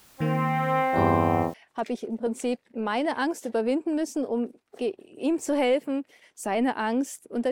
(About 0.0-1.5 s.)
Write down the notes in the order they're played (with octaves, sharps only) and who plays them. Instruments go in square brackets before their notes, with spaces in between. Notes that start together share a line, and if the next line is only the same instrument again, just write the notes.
[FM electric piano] D#3 A#3 [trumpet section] C4
[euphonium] E2 [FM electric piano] G2 G4 F#5